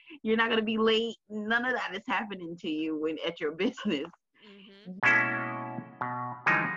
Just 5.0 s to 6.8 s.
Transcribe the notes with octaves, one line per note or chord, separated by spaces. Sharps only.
B2 G#3 A#3 C#4 E4 A4
B2
D3 E3 F3 G3 G#3 D#4